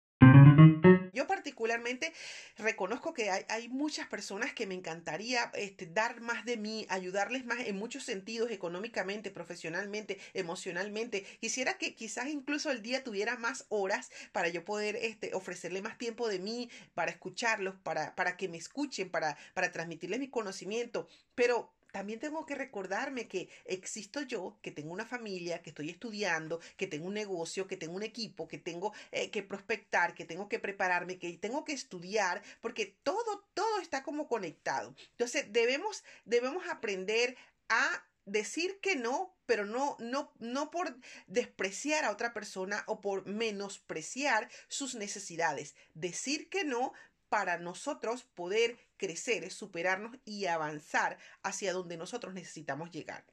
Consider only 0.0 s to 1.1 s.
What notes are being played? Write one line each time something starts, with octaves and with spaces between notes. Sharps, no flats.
C3
C#3
D3
D#3
F#3